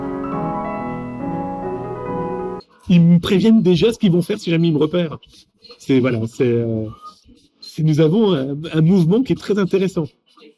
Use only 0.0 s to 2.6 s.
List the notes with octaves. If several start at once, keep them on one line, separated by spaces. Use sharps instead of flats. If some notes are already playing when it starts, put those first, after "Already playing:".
Already playing: C#2 C#3 F#3 C#4 G#5
E6
E2 E3 G#3 C#6
C#6
B5
E5
B2 B3
F#2 E3 C#4
B2 B3 F#4
F#4
G#4
B4
F#2 E3 B3 B4
F#4
F#4
G#4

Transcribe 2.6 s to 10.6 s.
Ils me préviennent déjà ce qu'ils vont faire si jamais ils me repèrent. C'est voilà, c'est, euh, nous avons un mouvement qui est très intéressant.